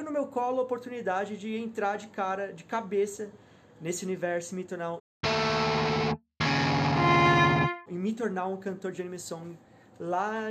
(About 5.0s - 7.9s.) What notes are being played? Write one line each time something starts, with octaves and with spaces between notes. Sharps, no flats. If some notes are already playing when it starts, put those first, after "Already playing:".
D#2 A3
D#2 C#3
F4